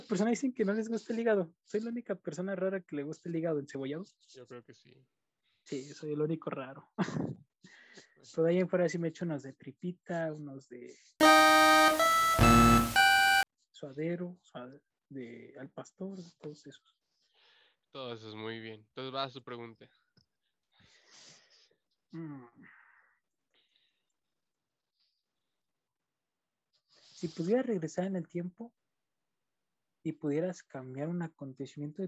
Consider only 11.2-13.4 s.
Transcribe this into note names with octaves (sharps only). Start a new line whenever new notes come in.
D#4 D#5 G5
E5
G#1 A#2 E6
G5 F#6